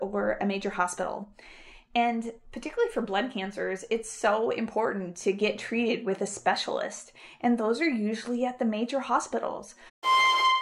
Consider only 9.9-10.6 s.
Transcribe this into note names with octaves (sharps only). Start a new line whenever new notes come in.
C6